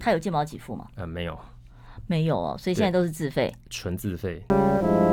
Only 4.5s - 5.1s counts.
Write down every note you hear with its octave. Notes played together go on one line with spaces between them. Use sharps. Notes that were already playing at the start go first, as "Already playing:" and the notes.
Already playing: C#2 C#3 G3
G2 F3 G#3 E4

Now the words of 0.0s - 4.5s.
他有健保给付吗？呃，没有，没有哦，所以现在都是自费，纯自费。